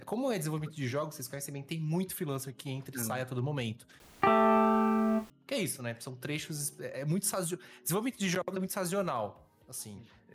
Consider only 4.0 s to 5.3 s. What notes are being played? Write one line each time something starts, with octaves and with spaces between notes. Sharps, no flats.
A3 G4